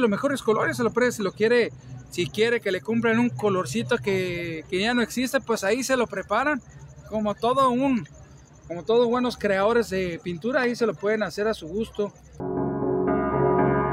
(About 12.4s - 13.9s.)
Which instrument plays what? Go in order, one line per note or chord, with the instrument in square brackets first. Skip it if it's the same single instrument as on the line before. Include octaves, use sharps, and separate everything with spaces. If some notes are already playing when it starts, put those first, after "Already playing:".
Already playing: [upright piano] C#2 C#3 F#3
C#2
C#3 F#3
C#2
C#3 F#3
C#2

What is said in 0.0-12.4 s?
los mejores colores, se lo puede, si lo quiere, si quiere que le cumplan un colorcito que, ya no existe, pues ahí se lo preparan. Como todo un, como todos buenos creadores de pintura, ahí se lo pueden hacer a su gusto.